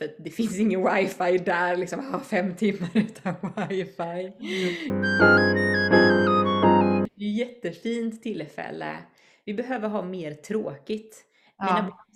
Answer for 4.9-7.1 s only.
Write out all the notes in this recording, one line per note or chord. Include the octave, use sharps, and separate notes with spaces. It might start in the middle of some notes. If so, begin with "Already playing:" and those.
Already playing: G2 F3 C4 G#4
G6
G2 F3 C4 D#4 G#4 F6
G#6
A#6
G#6
G2 F3 C4 D#4 G#4 G#6
G6
D#6
C#6
G2 F3 C4 D#4 G#4 A#5
G#5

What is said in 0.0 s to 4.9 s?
för att det finns ingen wifi där. Liksom, ha fem timmar utan wifi. Mm. Det är